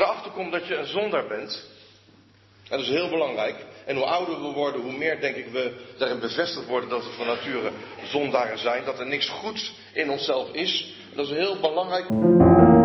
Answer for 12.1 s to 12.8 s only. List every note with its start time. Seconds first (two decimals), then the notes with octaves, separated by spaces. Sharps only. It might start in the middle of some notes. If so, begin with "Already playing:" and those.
Already playing: A2
12.21 F3
12.40 A1
12.58 A#3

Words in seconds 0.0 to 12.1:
erachter komt dat je een zondaar bent, en dat is heel belangrijk, en hoe ouder we worden, hoe meer denk ik we daarin bevestigd worden dat we van nature zondaren zijn, dat er niks goeds in onszelf is. Dat is heel belangrijk